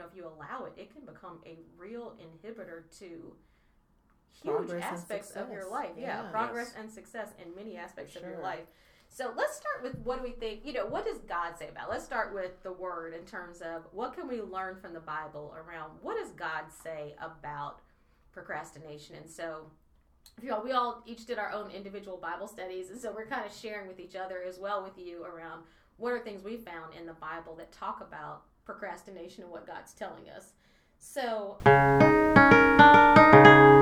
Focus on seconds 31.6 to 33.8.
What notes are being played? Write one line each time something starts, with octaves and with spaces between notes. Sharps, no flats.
C#3
D#4
C#4
A#4
D4
A#4
D#4
C#3
G#4